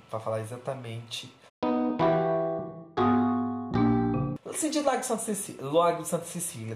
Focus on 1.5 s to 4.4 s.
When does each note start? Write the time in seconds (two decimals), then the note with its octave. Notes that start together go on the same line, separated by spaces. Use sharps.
1.63 B3 D#4
1.99 E3 F#4 G4 E5 F5 B5
2.97 G#2 B3 F4 F#4 G#4 D#6
3.74 A#1 A#3 D4 G4
4.14 C#3